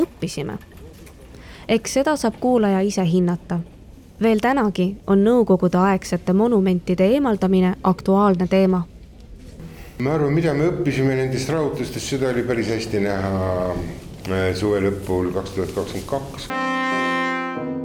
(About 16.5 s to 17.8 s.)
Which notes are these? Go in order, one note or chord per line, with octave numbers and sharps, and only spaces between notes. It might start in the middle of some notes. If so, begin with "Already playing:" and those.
Already playing: F3 G#3 B3 C4 D4 F4
F3 B3 D#4 G4
F2 D#3 B3 D#4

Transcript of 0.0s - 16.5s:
õppisime? eks seda saab kuulaja ise hinnata veel tänagi on nõukogudeaegsete monumentide eemaldamine aktuaalne teema. ma arvan, mida me õppisime nendest rahutustest, seda oli päris hästi näha äh, suve lõpul kaks tuhat kakskümmend kaks,